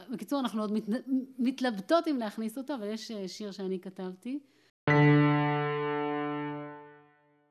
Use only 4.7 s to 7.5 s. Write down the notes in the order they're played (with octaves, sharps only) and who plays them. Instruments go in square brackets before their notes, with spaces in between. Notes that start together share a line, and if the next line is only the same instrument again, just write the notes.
[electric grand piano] D3 B6